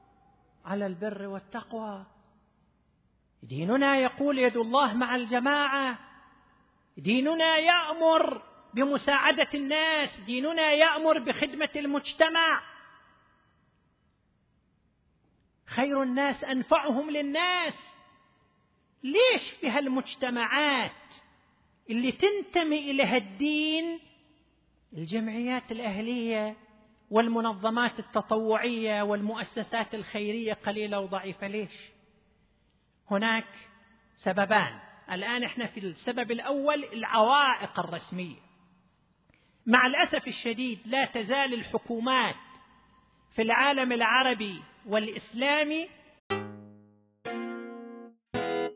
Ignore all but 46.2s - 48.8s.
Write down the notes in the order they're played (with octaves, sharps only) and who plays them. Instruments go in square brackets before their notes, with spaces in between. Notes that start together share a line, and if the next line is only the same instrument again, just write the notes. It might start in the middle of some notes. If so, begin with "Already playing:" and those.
[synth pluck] G#2 G4 E6
[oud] A#3 C4 F4
[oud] E2 G#3 E4 [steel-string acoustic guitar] B3 F5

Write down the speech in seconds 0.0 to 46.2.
على البر والتقوى. ديننا يقول يد الله مع الجماعة. ديننا يأمر بمساعدة الناس. ديننا يأمر بخدمة المجتمع. خير الناس أنفعهم للناس. ليش في هالمجتمعات اللي تنتمي اليها الدين الجمعيات الأهلية والمنظمات التطوعية والمؤسسات الخيرية قليلة وضعيفة. ليش؟ هناك سببان. الآن إحنا في السبب الأول العوائق الرسمية. مع الأسف الشديد لا تزال الحكومات في العالم العربي والاسلامي